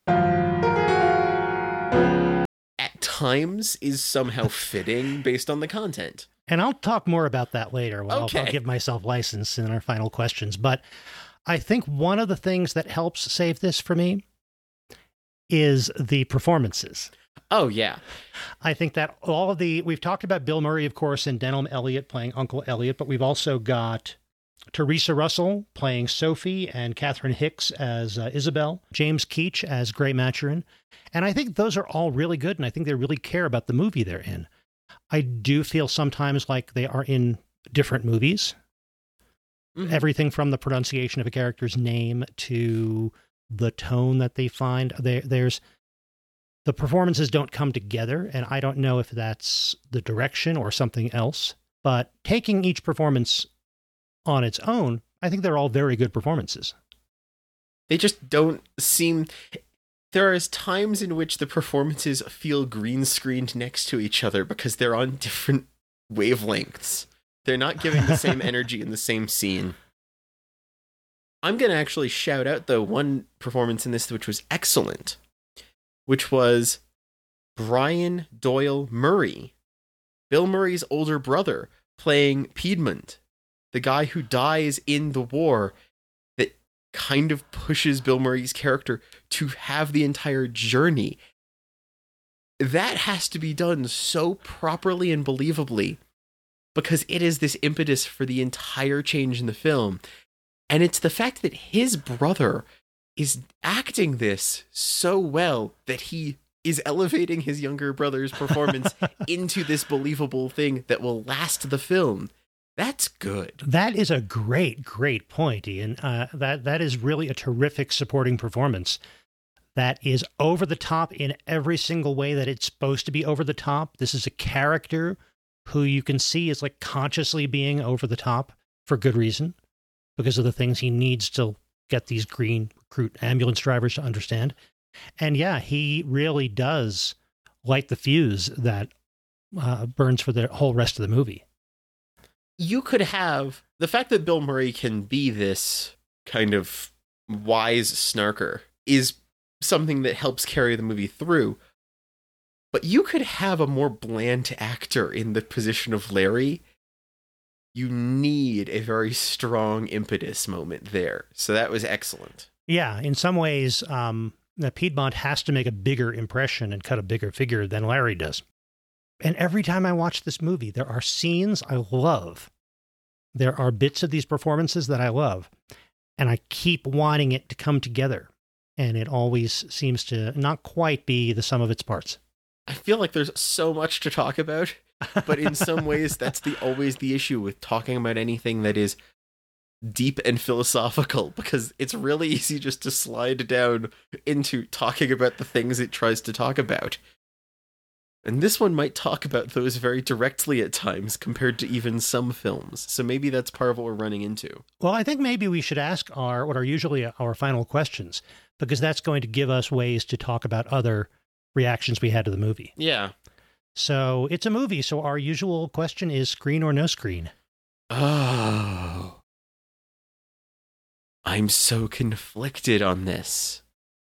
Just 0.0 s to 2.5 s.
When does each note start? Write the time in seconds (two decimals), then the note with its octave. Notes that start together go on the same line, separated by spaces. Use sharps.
0.07 G#1 F#2 F3 F4
0.63 A#4
0.76 G#4
0.88 F#4
1.01 F4
1.92 C#2 C#3 F3 B3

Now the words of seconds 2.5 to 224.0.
at times is somehow fitting based on the content. And I'll talk more about that later when okay. I'll, I'll give myself license in our final questions. But I think one of the things that helps save this for me is the performances. Oh yeah. I think that all of the we've talked about Bill Murray, of course, and Denholm Elliott playing Uncle Elliot, but we've also got Theresa Russell playing Sophie and Catherine Hicks as uh, Isabel, James Keach as Gray Maturin. And I think those are all really good, and I think they really care about the movie they're in. I do feel sometimes like they are in different movies. Mm-hmm. Everything from the pronunciation of a character's name to the tone that they find. There, there's the performances don't come together, and I don't know if that's the direction or something else. But taking each performance on its own, I think they're all very good performances. They just don't seem. There are times in which the performances feel green screened next to each other because they're on different wavelengths. They're not giving the same energy in the same scene. I'm going to actually shout out the one performance in this which was excellent, which was Brian Doyle Murray, Bill Murray's older brother, playing Piedmont, the guy who dies in the war kind of pushes Bill Murray's character to have the entire journey. That has to be done so properly and believably because it is this impetus for the entire change in the film. And it's the fact that his brother is acting this so well that he is elevating his younger brother's performance into this believable thing that will last the film. That's good. That is a great, great point, Ian. Uh, that that is really a terrific supporting performance. That is over the top in every single way that it's supposed to be over the top. This is a character who you can see is like consciously being over the top for good reason because of the things he needs to get these green recruit ambulance drivers to understand. And yeah, he really does light the fuse that uh, burns for the whole rest of the movie. You could have the fact that Bill Murray can be this kind of wise snarker is something that helps carry the movie through. But you could have a more bland actor in the position of Larry. You need a very strong impetus moment there. So that was excellent. Yeah, in some ways, um, Piedmont has to make a bigger impression and cut a bigger figure than Larry does. And every time I watch this movie, there are scenes I love. There are bits of these performances that I love. And I keep wanting it to come together. And it always seems to not quite be the sum of its parts. I feel like there's so much to talk about, but in some ways that's the always the issue with talking about anything that is deep and philosophical because it's really easy just to slide down into talking about the things it tries to talk about. And this one might talk about those very directly at times compared to even some films. So maybe that's part of what we're running into. Well, I think maybe we should ask our what are usually our final questions because that's going to give us ways to talk about other reactions we had to the movie. Yeah. So, it's a movie, so our usual question is screen or no screen. Oh. I'm so conflicted on this.